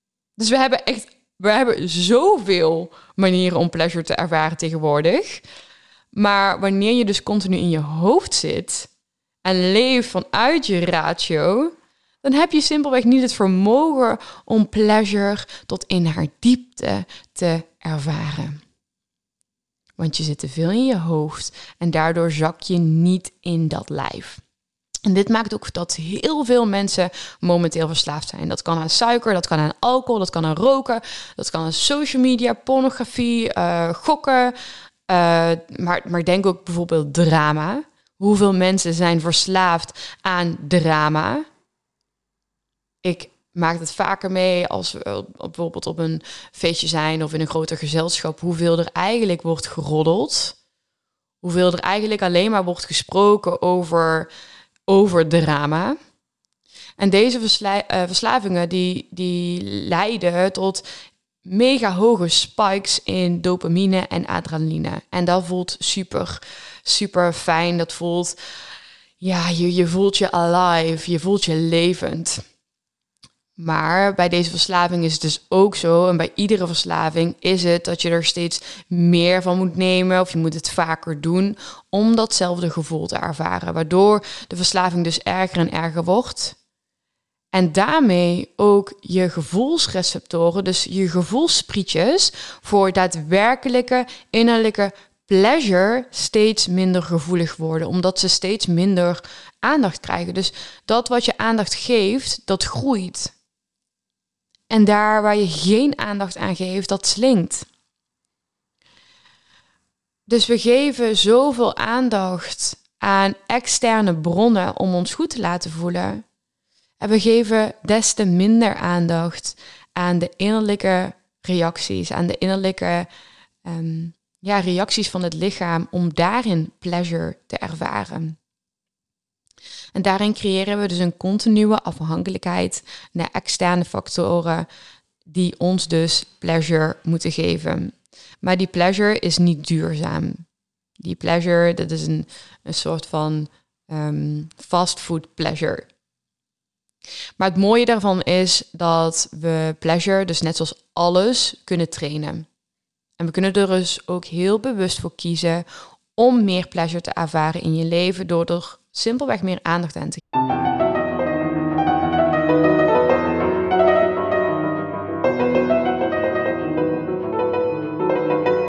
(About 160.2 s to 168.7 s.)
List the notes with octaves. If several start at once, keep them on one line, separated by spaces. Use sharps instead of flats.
C3 A5
E2 G5
E2 F#5
F#3 E5
E2 D#5
E2
C5
D#3 D#5
E2
D#3
E2
G5
E2 F#5
E2
F#5
D#3 E5
D#3 D#5
D#3 B4
F#3 D#5
F#3 D#5
A4
E2 B4
E2 C5
E2
F#2
F#2
F#3 F#5
E5
F#3 D#5
E5
F#3
G2
F#3 D#5
D#3
G2
G2
G2
E3
B2 C5
E2 B4
F#3 C5
E2 E5
F#3 F#5
A2 C5
A2 D#5
C5
F#3 D#5
E2 C5
D#3
F#3 B4
E2
F#3
A2
A4
F#3 B4
A2 B4
D#3
D#3
F#3 A4
C5
D#3 B4
G2 B4
F#3 B4